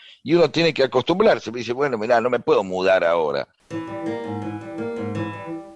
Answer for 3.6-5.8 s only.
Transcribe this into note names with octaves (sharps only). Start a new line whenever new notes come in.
E3
G3
A#3
G#2
E3
G3
A#3
G#2
E3
G3